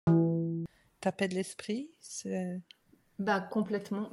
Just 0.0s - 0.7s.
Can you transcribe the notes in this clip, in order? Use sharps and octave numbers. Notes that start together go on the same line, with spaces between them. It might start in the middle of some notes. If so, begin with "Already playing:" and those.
E3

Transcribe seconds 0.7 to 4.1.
taper de l'esprit. Bah complètement.